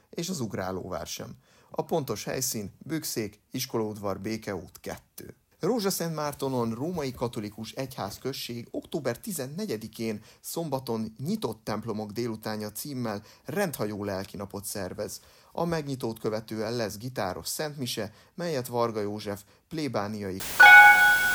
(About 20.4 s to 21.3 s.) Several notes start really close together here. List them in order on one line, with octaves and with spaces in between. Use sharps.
F#6 G#5 F#5